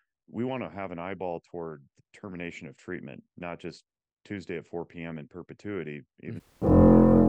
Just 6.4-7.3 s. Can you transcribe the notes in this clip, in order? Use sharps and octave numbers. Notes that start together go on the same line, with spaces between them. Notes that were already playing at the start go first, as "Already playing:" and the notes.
F1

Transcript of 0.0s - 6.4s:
we want to have an eyeball toward the termination of treatment, not just Tuesday at 4 p.m. in perpetuity, even mm.